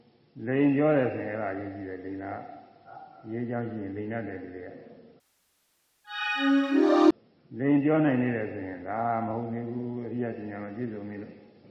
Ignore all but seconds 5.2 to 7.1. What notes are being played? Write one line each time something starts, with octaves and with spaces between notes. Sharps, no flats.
G#5 D#6 F#6 A#6
C#4
D#4 F4 G4 D5 D#5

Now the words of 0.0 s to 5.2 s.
လိန်ပြောတယ်ဆိုရင်အဲ့ဒါရေးကြည့်တယ်လိန်ကရေးကြောင်းရှိရင်လိန်ရတယ်တကယ်